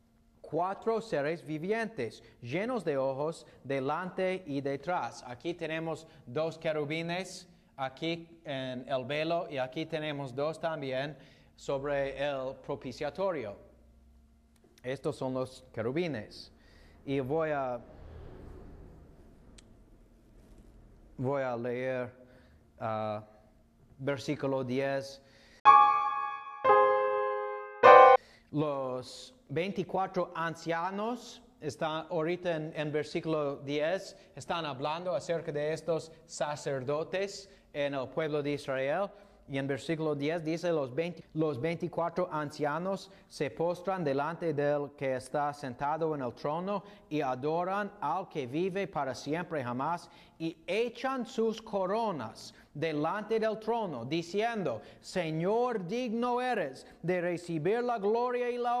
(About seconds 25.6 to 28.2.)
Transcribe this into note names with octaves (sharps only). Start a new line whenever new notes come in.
G#5 C#6 D6
G#4 C5
B4 C5 D5 D#5 F#5 G5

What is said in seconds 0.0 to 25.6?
cuatro seres vivientes llenos de ojos delante y detrás. Aquí tenemos dos querubines, aquí en el velo y aquí tenemos dos también sobre el propiciatorio. Estos son los querubines. Y voy a voy a leer uh, versículo 10